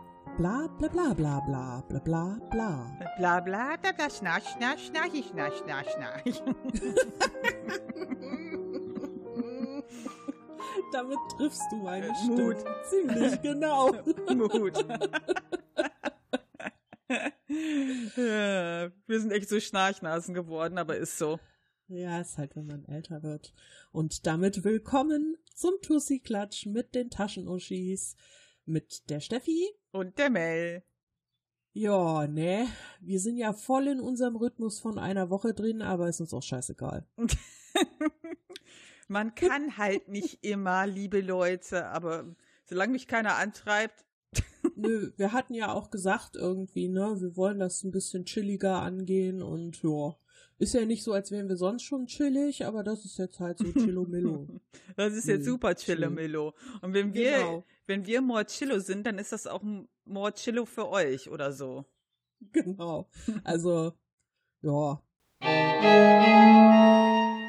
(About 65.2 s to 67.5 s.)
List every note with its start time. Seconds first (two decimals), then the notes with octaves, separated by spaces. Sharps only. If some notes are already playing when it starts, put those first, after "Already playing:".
65.42 C3 D#3 G4 A5
65.80 G#3 G#4 E5
66.19 A3 G#4 E5
66.71 A#5